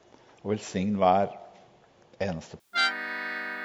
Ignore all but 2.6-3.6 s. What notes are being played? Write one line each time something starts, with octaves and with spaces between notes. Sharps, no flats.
G3 B3 D#4 F5 G5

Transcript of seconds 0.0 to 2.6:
Og velsign hver eneste